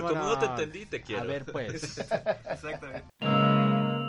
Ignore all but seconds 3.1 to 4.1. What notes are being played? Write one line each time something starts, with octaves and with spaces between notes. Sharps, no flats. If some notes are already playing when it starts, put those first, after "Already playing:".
C#3 E3 F#3 G#3 A#3 E6 F7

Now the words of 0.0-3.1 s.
vamos. como no te entendí, te quiero. A ver, pues. Exactamente.